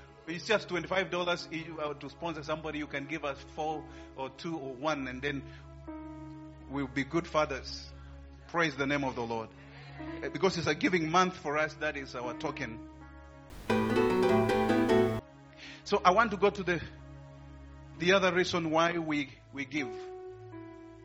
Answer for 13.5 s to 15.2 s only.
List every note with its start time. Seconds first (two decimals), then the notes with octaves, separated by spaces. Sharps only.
13.70 A2 G4 B4
13.90 B3
13.96 F#4 A4
14.10 F#3
14.22 G4 B4
14.29 A2
14.49 A2 G4 B4
14.69 B3 E4 G4
14.89 A2 F#4 A4